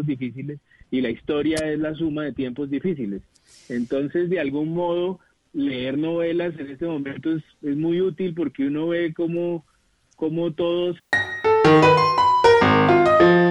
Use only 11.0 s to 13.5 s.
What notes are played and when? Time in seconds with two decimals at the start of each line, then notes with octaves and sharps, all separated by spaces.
11.13 A#6
11.44 A4
11.65 D#3
11.82 B4
11.97 C6
12.18 B5
12.44 A#4
12.61 G#1
12.89 F4
13.06 D#5
13.20 F3